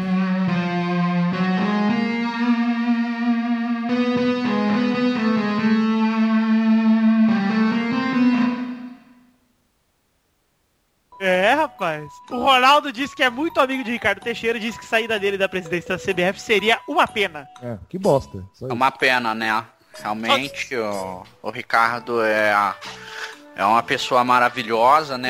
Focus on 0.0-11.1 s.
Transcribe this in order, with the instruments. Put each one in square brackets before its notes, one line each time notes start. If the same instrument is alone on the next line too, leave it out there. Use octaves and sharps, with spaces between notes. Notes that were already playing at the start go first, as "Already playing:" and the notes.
Already playing: [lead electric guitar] F#3
F3
F#3
A3
G#3
A#3
B3
B3
G#3
C4
B3
B3
A3
G#3
A3
G3
A3
A#3
C4
B3
A3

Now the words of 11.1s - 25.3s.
É, rapaz. O Ronaldo disse que é muito amigo de Ricardo Teixeira. Disse que saída dele da presidência da CBF seria uma pena. É, que bosta. Só É uma pena, né? Realmente, o, o Ricardo é, é uma pessoa maravilhosa, né?